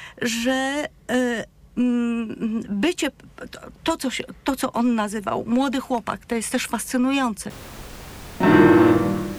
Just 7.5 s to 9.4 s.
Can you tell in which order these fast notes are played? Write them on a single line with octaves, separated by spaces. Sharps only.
F#3 G2 D#3 A#2 E3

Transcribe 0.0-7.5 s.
że bycie, to, co się, to, co on nazywał młody chłopak, to jest też fascynujące.